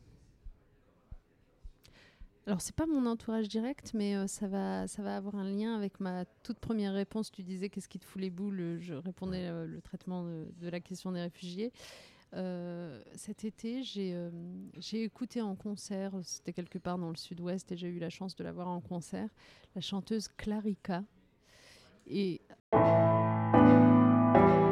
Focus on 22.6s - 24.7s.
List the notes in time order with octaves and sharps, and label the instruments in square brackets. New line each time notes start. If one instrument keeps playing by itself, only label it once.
[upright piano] A2 E3 A3
A2 E3 B3 D4 B4
E3 G3 E4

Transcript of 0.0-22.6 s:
Alors c'est pas mon entourage direct, mais euh, ça va, ça va avoir un lien avec ma toute première réponse. Tu disais qu'est-ce qui te fout les boules? Je répondais euh, le traitement de, la question des réfugiés. Euh, cet été, j'ai écouté en concert, c'était quelque part dans le sud-ouest et j'ai eu la chance de la voir en concert, la chanteuse Clarica. Et